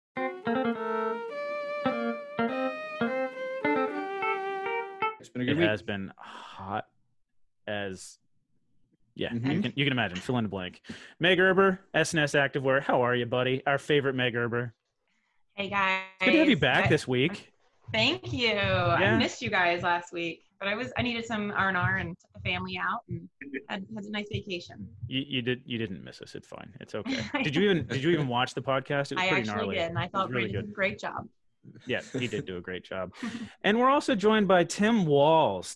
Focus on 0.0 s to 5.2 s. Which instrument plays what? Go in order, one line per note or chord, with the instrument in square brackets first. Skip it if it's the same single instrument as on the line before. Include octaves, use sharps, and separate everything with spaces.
[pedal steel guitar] C4 [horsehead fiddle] F#4
[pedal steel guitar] A#3 [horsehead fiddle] A4
[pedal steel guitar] C4
A#3
[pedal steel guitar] A3 [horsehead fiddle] A#4
[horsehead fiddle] D5
[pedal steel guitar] C4
A#3
A#3
[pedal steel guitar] C4 [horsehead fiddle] D#5
[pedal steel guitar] A#3
[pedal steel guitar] C4 [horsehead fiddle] C5
[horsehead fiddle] C5
[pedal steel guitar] D4 [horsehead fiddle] A4
[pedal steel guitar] C4
D4
[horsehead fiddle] G4
[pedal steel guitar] A4
A#4
A4